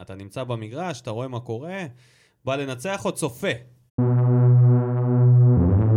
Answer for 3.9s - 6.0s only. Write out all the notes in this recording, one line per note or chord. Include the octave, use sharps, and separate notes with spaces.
B2
F2
G2
A2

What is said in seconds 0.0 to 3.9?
אתה נמצא במגרש, אתה רואה מה קורה, בא לנצח או צופה.